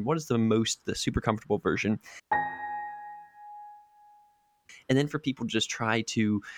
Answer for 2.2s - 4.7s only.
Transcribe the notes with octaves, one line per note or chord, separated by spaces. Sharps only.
G#5 A#6